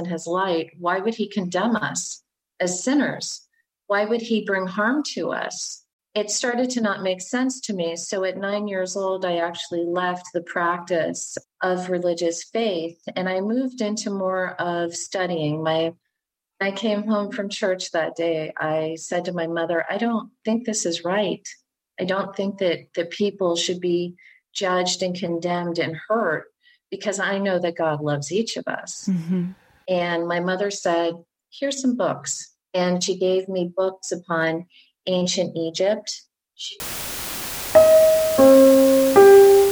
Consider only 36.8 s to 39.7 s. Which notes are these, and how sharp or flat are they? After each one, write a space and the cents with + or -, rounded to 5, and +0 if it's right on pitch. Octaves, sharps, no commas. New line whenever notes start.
D#5 +30
C4 +45
G4 +15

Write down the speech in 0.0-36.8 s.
his light, why would he condemn us as sinners? Why would he bring harm to us? It started to not make sense to me. So at 9 years old I actually left the practice of religious faith and I moved into more of studying. My I came home from church that day. I said to my mother, I don't think this is right. I don't think that that people should be judged and condemned and hurt because I know that God loves each of us. Mm-hmm. And my mother said, Here's some books. And she gave me books upon ancient Egypt. She